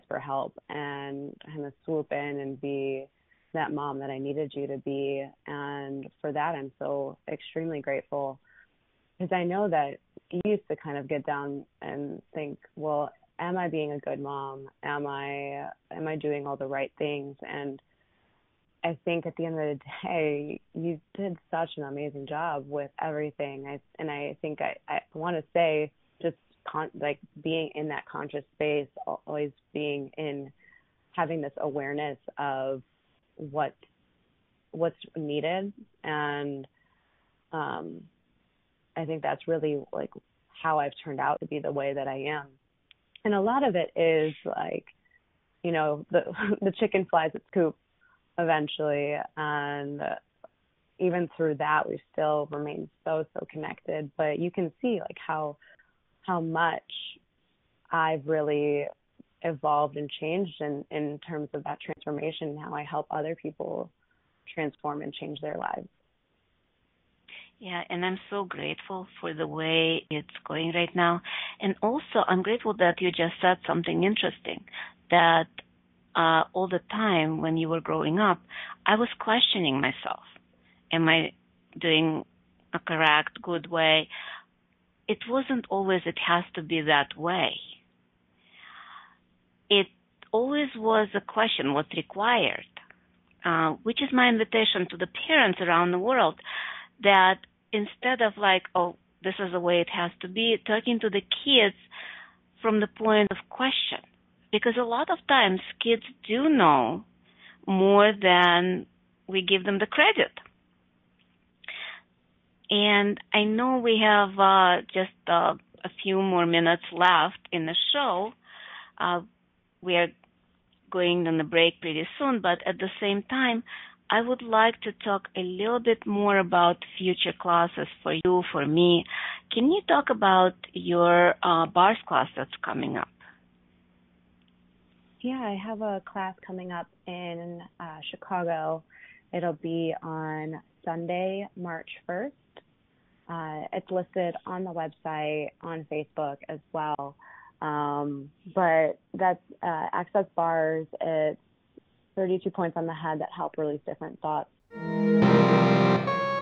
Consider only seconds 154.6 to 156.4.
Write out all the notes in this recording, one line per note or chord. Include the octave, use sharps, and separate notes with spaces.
E3 G#3 A#4
C3 F3 G3
C#5